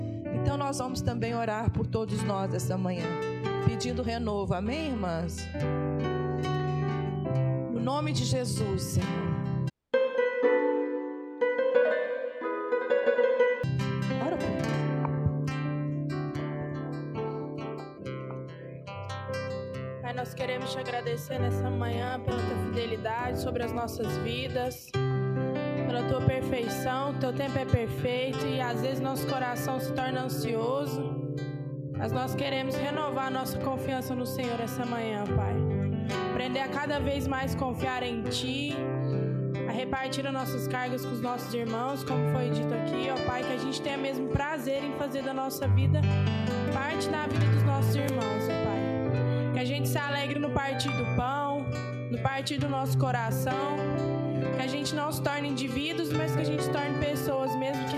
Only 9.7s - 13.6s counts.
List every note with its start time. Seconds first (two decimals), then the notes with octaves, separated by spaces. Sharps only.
9.94 C5
10.18 B4
10.43 D4 F#4 A4 B4
11.41 B4
11.58 C5
11.74 B4 C#5
11.85 D#5
11.91 C5 D5
12.41 E4 G#4 B4
12.72 B4
12.81 C5
12.90 B4 C#5
13.06 B4 C#5
13.18 B4
13.23 C5
13.40 B4